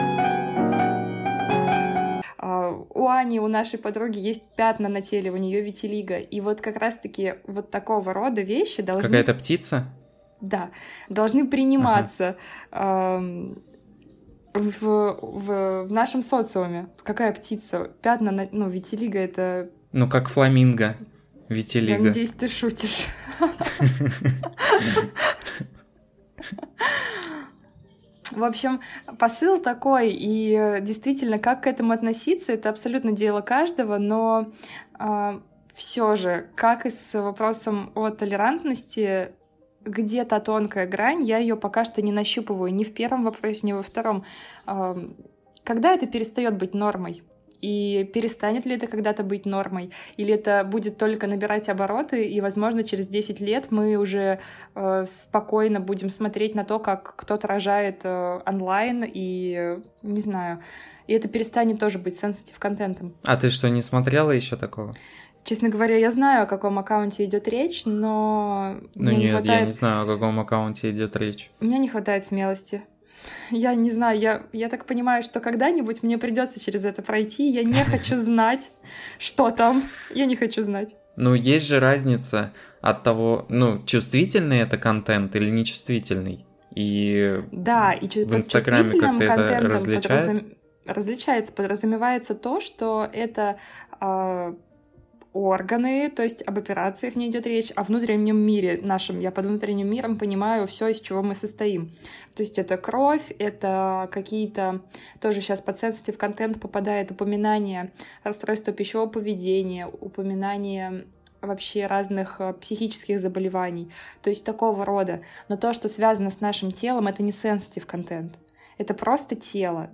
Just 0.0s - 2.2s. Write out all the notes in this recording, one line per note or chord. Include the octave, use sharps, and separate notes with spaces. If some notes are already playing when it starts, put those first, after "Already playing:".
Already playing: C#2 C#3 F#3 B3 G#5
F#5
G5
A#2 F#3 A#3 D#4 F#5
G5
F#5
G5
G5
C#2 C#3 F#3 G#5
F#5
G5
F#5